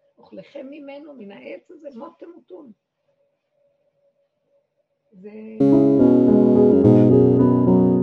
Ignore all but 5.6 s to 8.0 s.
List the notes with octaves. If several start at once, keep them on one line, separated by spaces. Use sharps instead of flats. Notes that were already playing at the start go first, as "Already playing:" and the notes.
Already playing: C#3 G#3 G#4
E4
B2 C#4
G#3
G#4
F#2
G#2 B2
F#2 G#4
F#2 B3
F#2 F#3